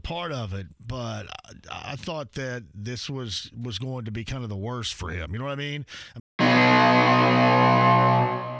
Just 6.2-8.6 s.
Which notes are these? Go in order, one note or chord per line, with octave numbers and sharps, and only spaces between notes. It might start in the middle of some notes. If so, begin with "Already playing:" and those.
B2 D#4